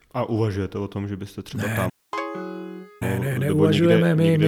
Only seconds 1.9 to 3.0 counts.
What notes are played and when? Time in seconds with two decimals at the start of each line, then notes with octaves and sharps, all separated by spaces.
2.13 E4 G#4 C#5 C6
2.35 F#3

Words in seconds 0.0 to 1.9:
A uvažujete o tom, že byste třeba ne, tam...